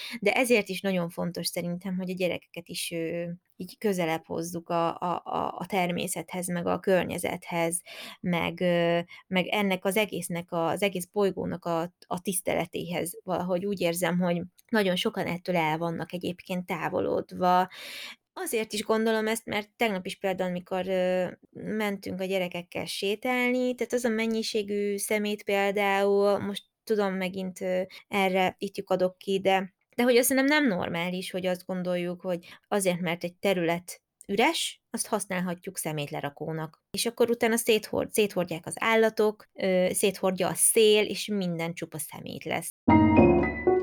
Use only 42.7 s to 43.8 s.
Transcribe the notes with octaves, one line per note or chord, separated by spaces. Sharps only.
F#1 A2 D#4 A#5 C7
D2 F3 C#4 D#7
B6
F#4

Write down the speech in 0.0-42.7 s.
De ezért is nagyon fontos szerintem, hogy a gyerekeket is így közelebb hozzuk a, a, a természethez, meg a környezethez, meg, meg ennek az egésznek, az egész bolygónak a, a tiszteletéhez. Valahogy úgy érzem, hogy nagyon sokan ettől el vannak egyébként távolodva, Azért is gondolom ezt, mert tegnap is például, amikor mentünk a gyerekekkel sétálni, tehát az a mennyiségű szemét például, most tudom megint erre itt adok ki, de de hogy azt nem normális, hogy azt gondoljuk, hogy azért, mert egy terület üres, azt használhatjuk szemétlerakónak. És akkor utána széthord, széthordják az állatok, széthordja a szél, és minden csupa szemét lesz.